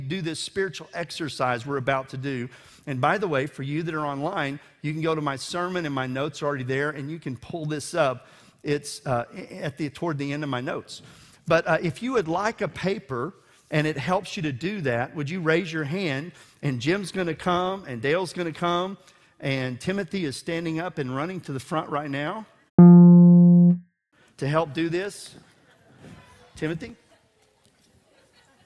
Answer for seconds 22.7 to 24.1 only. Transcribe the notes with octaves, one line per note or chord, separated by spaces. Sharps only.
F3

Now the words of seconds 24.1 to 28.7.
to help do this. Timothy?